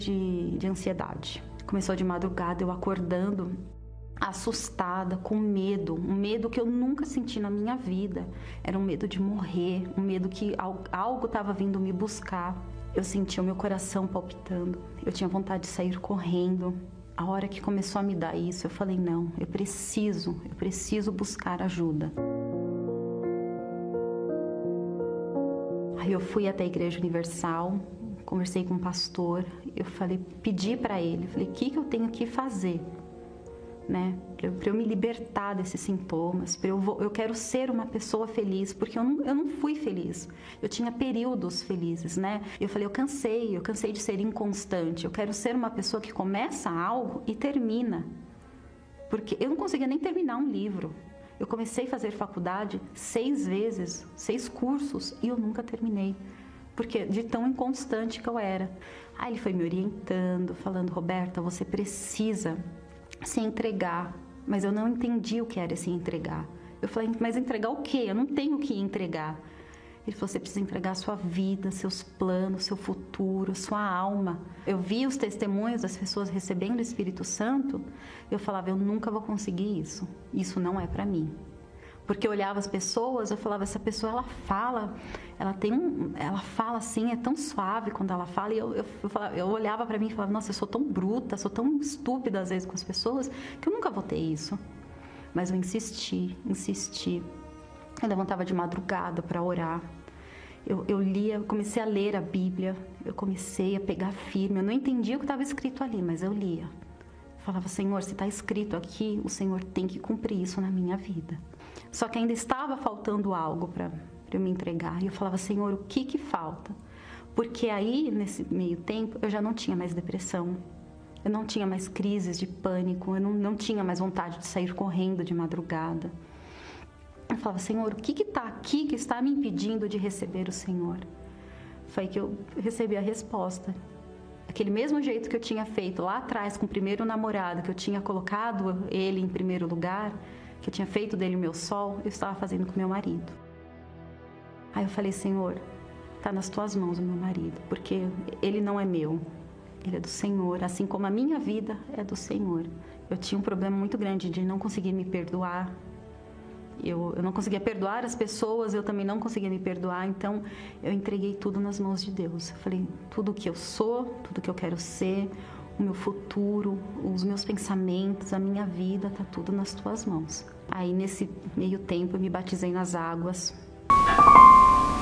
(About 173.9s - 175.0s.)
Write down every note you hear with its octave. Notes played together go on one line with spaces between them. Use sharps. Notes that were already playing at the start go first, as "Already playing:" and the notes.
Already playing: C#6
D6
C#6
C6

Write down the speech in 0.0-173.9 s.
de, de ansiedade. Começou de madrugada, eu acordando assustada, com medo, um medo que eu nunca senti na minha vida. Era um medo de morrer, um medo que algo estava vindo me buscar. Eu sentia o meu coração palpitando. Eu tinha vontade de sair correndo. A hora que começou a me dar isso, eu falei: não, eu preciso, eu preciso buscar ajuda. Aí eu fui até a Igreja Universal, conversei com o um pastor, eu falei, pedi para ele, falei, o que, que eu tenho que fazer, né? Para eu, me libertar desses sintomas, para eu, eu quero ser uma pessoa feliz, porque eu não, eu não fui feliz, eu tinha períodos felizes, né, eu falei, eu cansei, eu cansei de ser inconstante, eu quero ser uma pessoa que começa algo e termina, porque eu não conseguia nem terminar um livro, eu comecei a fazer faculdade seis vezes, seis cursos, e eu nunca terminei. Porque de tão inconstante que eu era. Aí ele foi me orientando, falando: Roberta, você precisa se entregar. Mas eu não entendi o que era se entregar. Eu falei: mas entregar o quê? Eu não tenho o que entregar. Ele falou: você precisa entregar sua vida, seus planos, seu futuro, sua alma. Eu vi os testemunhos das pessoas recebendo o Espírito Santo. Eu falava: eu nunca vou conseguir isso. Isso não é para mim porque eu olhava as pessoas, eu falava essa pessoa ela fala, ela tem um, ela fala assim, é tão suave quando ela fala e eu eu, eu, falava, eu olhava para mim e falava, nossa, eu sou tão bruta, sou tão estúpida às vezes com as pessoas que eu nunca vou ter isso. Mas eu insisti, insisti. Eu levantava de madrugada para orar. Eu, eu lia, eu comecei a ler a Bíblia, eu comecei a pegar firme. Eu não entendia o que estava escrito ali, mas eu lia. Eu falava, Senhor, se está escrito aqui, o Senhor tem que cumprir isso na minha vida. Só que ainda estava faltando algo para eu me entregar. E eu falava, Senhor, o que que falta? Porque aí, nesse meio tempo, eu já não tinha mais depressão. Eu não tinha mais crises de pânico. Eu não, não tinha mais vontade de sair correndo de madrugada. Eu falava, Senhor, o que está aqui que está me impedindo de receber o Senhor? Foi que eu recebi a resposta. Aquele mesmo jeito que eu tinha feito lá atrás com o primeiro namorado, que eu tinha colocado ele em primeiro lugar, que eu tinha feito dele o meu sol, eu estava fazendo com meu marido. Aí eu falei, Senhor, está nas tuas mãos o meu marido, porque ele não é meu, ele é do Senhor, assim como a minha vida é do Senhor. Eu tinha um problema muito grande de não conseguir me perdoar. Eu, eu não conseguia perdoar as pessoas, eu também não conseguia me perdoar, então eu entreguei tudo nas mãos de Deus. Eu falei, tudo que eu sou, tudo que eu quero ser, o meu futuro, os meus pensamentos, a minha vida, tá tudo nas tuas mãos. Aí nesse meio tempo eu me batizei nas águas.